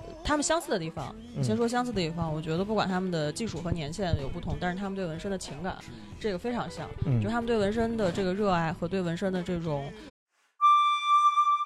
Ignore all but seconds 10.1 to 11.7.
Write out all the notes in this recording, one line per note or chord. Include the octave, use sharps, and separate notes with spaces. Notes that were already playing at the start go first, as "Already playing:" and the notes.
D6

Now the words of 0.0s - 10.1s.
他们相似的地方，嗯先说相似的地方，我觉得不管他们的技术和年限有不同，但是他们对纹身的情感这个非常像，嗯就他们对纹身的这个热爱和对纹身的这种